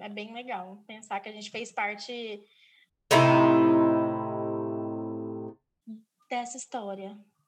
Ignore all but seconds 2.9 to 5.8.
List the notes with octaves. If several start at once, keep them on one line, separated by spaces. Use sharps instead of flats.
A2 C3 D#4 E4